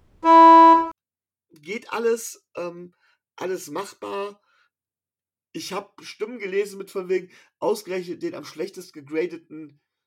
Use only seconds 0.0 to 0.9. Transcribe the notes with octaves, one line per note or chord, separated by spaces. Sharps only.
E4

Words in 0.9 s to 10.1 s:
geht alles, ähm, alles machbar. Ich habe Stimmen gelesen mit von wegen, ausgerechnet den am schlechtest gegradeten